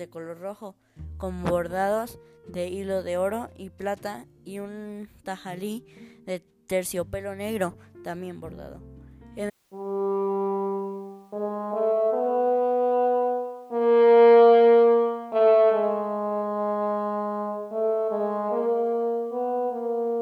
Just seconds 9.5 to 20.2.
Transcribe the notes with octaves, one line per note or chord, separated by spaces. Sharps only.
G3
G#3
A3
B3
A#3
A3
G#3
A3
G#3
A#3
B3
A#3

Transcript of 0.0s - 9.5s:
de color rojo, con bordados de hilo de oro y plata y un tajalí de terciopelo negro, también bordado. En